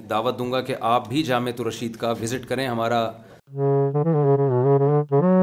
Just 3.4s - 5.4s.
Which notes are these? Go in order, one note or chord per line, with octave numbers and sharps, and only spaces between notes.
C#3
D3
E3
D3
C#3
C#3
B2
C#3
C#3
D3
C#3
F#3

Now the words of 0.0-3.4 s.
دعوت دوں گا کہ آپ بھی جامعہ تو رشید کا وزٹ کریں ہمارا